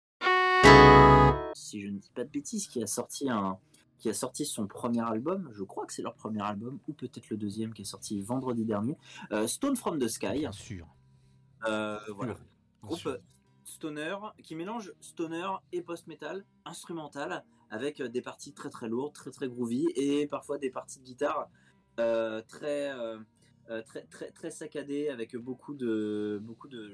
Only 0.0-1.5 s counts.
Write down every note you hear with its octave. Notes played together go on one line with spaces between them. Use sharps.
F#4
C2 C#3 B3 D#4 E4 G#4 A4 B6